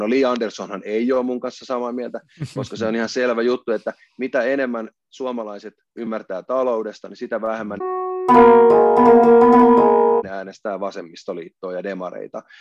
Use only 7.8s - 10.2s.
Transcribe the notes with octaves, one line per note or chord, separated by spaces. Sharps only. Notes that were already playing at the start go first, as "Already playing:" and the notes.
Already playing: F#4
B3
A#3
G#3
B3
A#3
A#3
B3
B3
A#3
G#3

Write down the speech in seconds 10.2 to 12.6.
ne äänestää vasemmistoliittoa ja demareita.